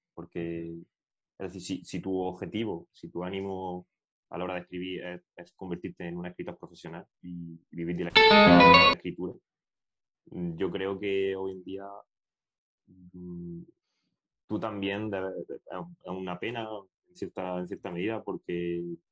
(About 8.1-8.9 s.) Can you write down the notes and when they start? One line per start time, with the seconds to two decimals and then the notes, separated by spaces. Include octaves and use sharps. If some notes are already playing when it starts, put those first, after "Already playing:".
8.17 A4
8.31 G#3
8.47 F2
8.60 B4
8.74 C#5